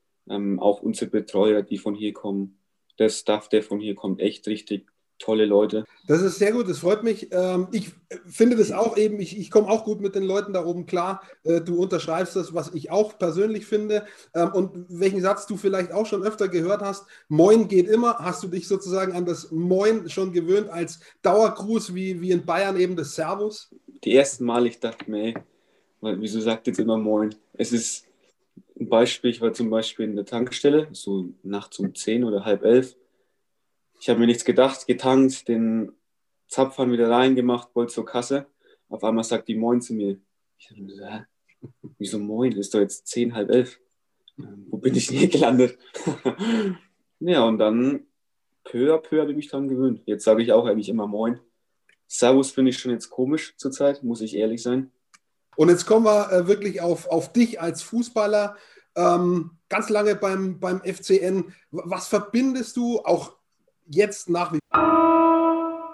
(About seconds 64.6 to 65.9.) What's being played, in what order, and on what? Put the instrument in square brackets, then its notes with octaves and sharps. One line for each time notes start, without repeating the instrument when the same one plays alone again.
[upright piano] D#4 D#6 [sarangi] E4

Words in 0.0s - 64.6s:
Ähm, auch unsere Betreuer, die von hier kommen, der Staff, der von hier kommt, echt richtig tolle Leute. Das ist sehr gut, das freut mich. Ähm, ich finde das auch eben, ich, ich komme auch gut mit den Leuten da oben klar. Äh, du unterschreibst das, was ich auch persönlich finde. Ähm, und welchen Satz du vielleicht auch schon öfter gehört hast, Moin geht immer. Hast du dich sozusagen an das Moin schon gewöhnt als Dauergruß, wie, wie in Bayern eben das Servus? Die ersten Mal, ich dachte mir, ey, wieso sagt jetzt immer Moin? Es ist ein Beispiel, ich war zum Beispiel in der Tankstelle, so nachts um 10 oder halb elf ich habe mir nichts gedacht, getankt, den Zapfhahn wieder reingemacht, wollte zur Kasse. Auf einmal sagt die Moin zu mir. Ich habe gesagt, hä? Wieso Moin? Ist doch jetzt zehn, halb elf. wo bin ich nie gelandet? ja, und dann peu à peu habe ich mich dran gewöhnt. Jetzt sage ich auch eigentlich immer Moin. Servus finde ich schon jetzt komisch zurzeit, muss ich ehrlich sein. Und jetzt kommen wir äh, wirklich auf, auf dich als Fußballer. Ähm, ganz lange beim, beim FCN. Was verbindest du auch jetzt nach wie